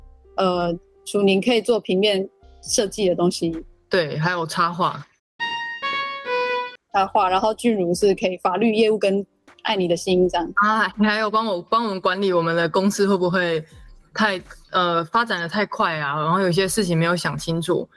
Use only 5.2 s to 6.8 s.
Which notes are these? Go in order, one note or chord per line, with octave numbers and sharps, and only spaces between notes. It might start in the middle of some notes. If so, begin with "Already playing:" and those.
A#5
C#5
B4